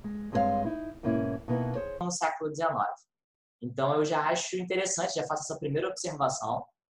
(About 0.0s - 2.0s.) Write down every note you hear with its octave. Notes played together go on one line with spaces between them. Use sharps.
G#3
G2 G#3 C4 A4 C#5 F5
D#4 E4
G#2 B2 A#3 C#4 E4
B2 A#3 B3 D#4 E4
G#4 C5 C#5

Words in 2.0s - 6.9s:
no século XIX. Então eu já acho interessante, já faço essa primeira observação